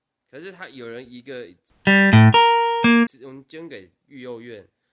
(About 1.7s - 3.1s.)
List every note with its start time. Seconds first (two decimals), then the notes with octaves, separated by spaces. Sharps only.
1.87 G3
2.13 A2
2.34 A#4
2.84 A#3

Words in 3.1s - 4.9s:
我们捐给育幼院、